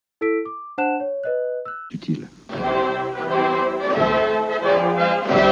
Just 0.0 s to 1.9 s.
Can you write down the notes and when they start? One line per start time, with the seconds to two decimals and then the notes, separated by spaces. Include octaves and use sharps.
0.21 E4 A4 E6 B6 D7
0.45 D6
0.78 D4 C5 F#5 A5 F#6 E7
1.00 C#5
1.23 B4 D#5 F#6
1.65 E6 F#6